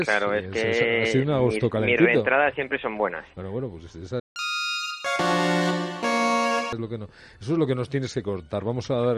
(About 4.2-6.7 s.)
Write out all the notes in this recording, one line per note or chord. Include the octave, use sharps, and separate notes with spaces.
D#6 F6
C#5 F5
F3 D4 F#4
A#3 C#5